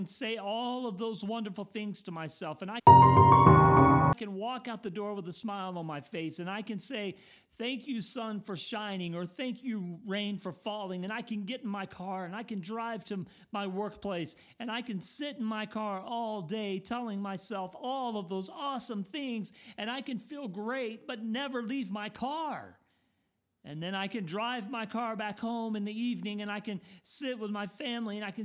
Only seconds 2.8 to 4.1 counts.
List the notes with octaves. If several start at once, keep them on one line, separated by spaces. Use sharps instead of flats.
F1 A#5
C6
F1 C6
C#6
D#2 C#6
C#3 C#6